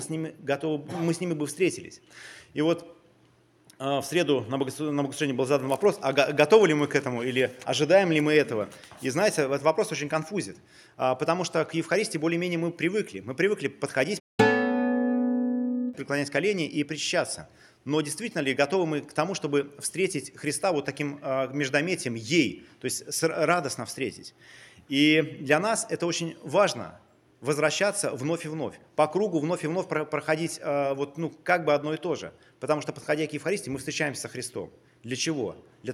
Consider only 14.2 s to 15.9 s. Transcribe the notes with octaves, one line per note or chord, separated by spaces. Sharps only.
B3 C#4 A4